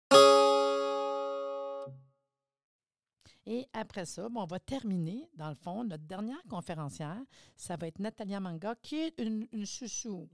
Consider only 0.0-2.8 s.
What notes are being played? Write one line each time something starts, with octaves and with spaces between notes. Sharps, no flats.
C#4 G#4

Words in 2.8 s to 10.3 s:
Et après ça, bon, on va terminer, dans le fond, notre dernière conférencière. Ça va être Natalia Manga, qui est une, une chouchou.